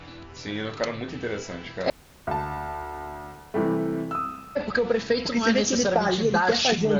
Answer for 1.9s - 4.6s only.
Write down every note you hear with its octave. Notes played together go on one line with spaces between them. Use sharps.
D2 A5
C3 E3 G3 A3
D#6 E6